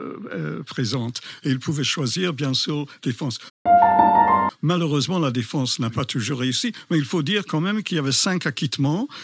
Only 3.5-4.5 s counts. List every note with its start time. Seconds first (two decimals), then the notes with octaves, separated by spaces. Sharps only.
3.66 F5
3.82 A5
3.99 A5
4.15 A#5
4.27 C6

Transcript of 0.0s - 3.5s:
présente. Et ils pouvaient choisir, bien sûr, défense.